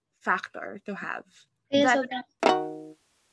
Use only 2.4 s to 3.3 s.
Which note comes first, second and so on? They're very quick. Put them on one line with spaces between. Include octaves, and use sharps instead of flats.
E3 D#3 F#4